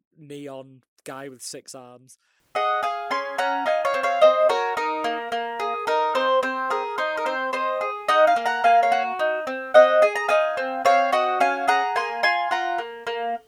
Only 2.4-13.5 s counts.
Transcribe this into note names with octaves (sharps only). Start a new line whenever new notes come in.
G#4 D#5 F#5
G#4 F5 G#5
C#4 G#5 C6
C#4 F#5 A#5
D#4 F5 G#5
C#5 F5
C4
C#5 F5
C4 C5 D#5
F#4 A#4 C#5
D#4 A#4
A#3
A#3
G#4
D#4 A#4
C4 C5
C4 C5
G#4 A#4
D#4 C5
A#4
C4 C5
C4 C5 D#5
G#4
D#4 D#5 F#5
F5 G#5
A#3
F#5 A#5
A#3 F5 G#5
C#5 F5
F#4
D#4
C4
C4 D#5 F#5
G#4 G#5
A#5
D#4 F5 G#5
C4
C4 C#5 F5
F#4 D#5 F#5
C#4 F5 G#5
G#4 F#5 A#5
A#3 G#5 C6
F4 G#5 C6
F4 F#5 A#5
A#3
A#3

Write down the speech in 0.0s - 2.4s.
neon guy with six arms,